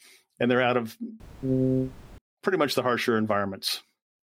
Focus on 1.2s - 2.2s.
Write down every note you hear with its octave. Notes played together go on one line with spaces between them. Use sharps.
C3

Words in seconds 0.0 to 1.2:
and they're out of